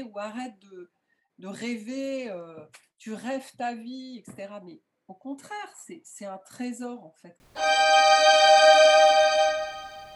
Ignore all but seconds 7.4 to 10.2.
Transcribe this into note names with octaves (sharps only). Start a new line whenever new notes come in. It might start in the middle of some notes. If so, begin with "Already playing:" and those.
D#5 G5 G6